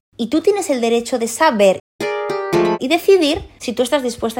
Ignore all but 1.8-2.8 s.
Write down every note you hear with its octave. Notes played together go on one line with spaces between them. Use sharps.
G#4 A#4 D5
G4
F3 G#3 A3
B5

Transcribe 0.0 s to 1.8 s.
Y tú tienes el derecho de saber